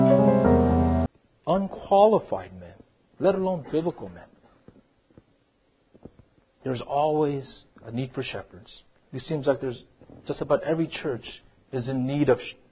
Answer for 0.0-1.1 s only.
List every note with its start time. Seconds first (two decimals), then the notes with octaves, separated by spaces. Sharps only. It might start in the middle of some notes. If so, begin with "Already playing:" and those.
Already playing: C3 G3 E5
0.10 C#5
0.19 G#3
0.28 C5
0.44 E2 A#4
0.70 E2